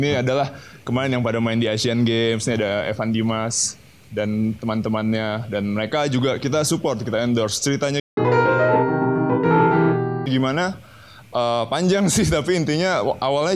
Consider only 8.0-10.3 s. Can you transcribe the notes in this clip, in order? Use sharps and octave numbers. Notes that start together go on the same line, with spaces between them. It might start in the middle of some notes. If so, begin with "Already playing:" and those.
B2 G#4
B4
A#4
B2 C5
D#5
A4
C3 A#4
D#3
C3
D#3
C3 B4
E3 A#4
A4
C3 G#4
E3 G4
B2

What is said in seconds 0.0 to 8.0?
Ini adalah kemarin yang pada main di Asian Games. Ini ada Evan Dimas, dan teman-temannya dan mereka juga kita support kita endorse ceritanya